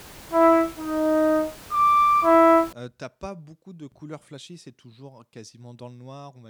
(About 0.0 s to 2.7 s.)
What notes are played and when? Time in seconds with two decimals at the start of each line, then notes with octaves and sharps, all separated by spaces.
0.31 E4
0.77 D#4
1.70 D6
2.22 E4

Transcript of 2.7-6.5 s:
Euh, T'as pas beaucoup de couleurs flashy, c'est toujours quasiment dans le noir, on va